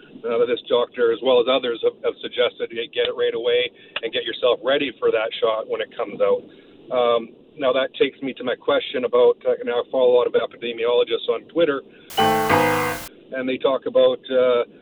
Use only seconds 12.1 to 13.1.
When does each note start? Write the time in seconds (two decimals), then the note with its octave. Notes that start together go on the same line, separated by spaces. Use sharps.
12.17 G#1 A3 G5 F#7
12.50 G#1 B3 G#5 A#5